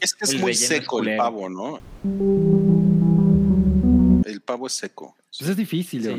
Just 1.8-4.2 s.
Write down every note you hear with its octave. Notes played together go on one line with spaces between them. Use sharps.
G3
G4
E3
G3
E3
G3
E3
G3
D2
F#3
D2
B3
F#3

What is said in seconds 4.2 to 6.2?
El pavo es seco. Pues es difícil de Sí.